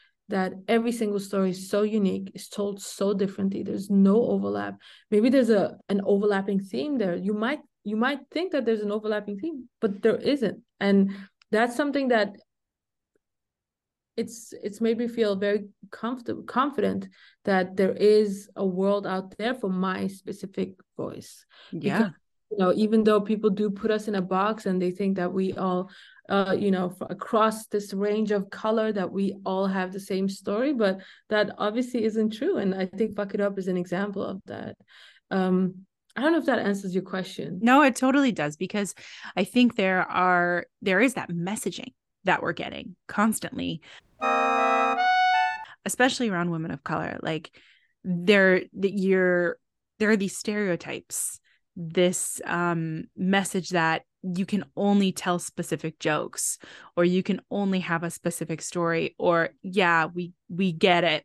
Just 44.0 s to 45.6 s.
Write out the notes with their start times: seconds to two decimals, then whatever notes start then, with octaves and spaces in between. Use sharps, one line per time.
44.22 A#3 C4 D#5 D#6
44.57 E5
44.98 F#5
45.34 A5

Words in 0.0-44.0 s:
that every single story is so unique is told so differently there's no overlap. Maybe there's a an overlapping theme there. You might you might think that there's an overlapping theme but there isn't. And that's something that it's it's made me feel very comfortable confident that there is a world out there for my specific voice. Yeah. Because, you know even though people do put us in a box and they think that we all uh, you know, across this range of color that we all have the same story, but that obviously isn't true. And I think Fuck It Up is an example of that. Um, I don't know if that answers your question. No, it totally does because I think there are there is that messaging that we're getting constantly,